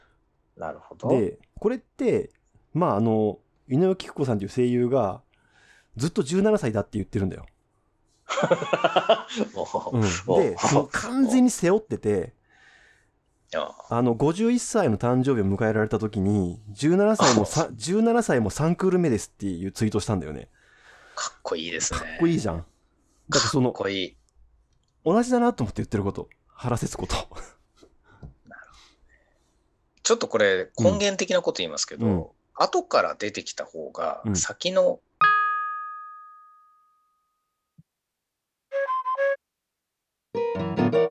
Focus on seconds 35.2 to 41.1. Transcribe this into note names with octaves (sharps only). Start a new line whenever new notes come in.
D#6 G#6
C#5
C6
C6
C#5
A#4 B4
F#2 E3
F#2 A2 D3 F#3 B3 F4
E3 A#4 C#5 D5 F#5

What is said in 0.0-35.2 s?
なるほど。で、これって、まあ、あの、井上貴子さんっていう声優が、ずっと17歳だって言ってるんだよ。もううん、おで、その完全に背負ってて、あの、51歳の誕生日を迎えられた時に、17歳もさ、17歳も3クール目ですっていうツイートしたんだよね。かっこいいですね。かっこいいじゃん。だからその、かっこいい。同じだなと思って言ってること。原節子と。ちょっとこれ根源的なこと言いますけど、うん後から出てきた方がうん先の